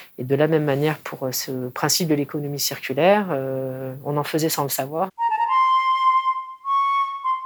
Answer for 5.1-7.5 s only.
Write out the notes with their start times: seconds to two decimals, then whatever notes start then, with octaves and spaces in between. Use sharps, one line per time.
5.19 A#5
5.30 A5
5.39 A#5
5.48 C6
6.65 C#6
7.24 C6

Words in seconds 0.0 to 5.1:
Et de la même manière, pour euh, ce principe de l'économie circulaire, on en faisait sans le savoir.